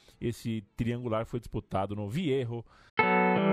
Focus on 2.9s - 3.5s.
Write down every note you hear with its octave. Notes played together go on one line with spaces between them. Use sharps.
F#3 B3 A4
E3 G3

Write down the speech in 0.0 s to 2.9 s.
Esse triangular foi disputado no Viejo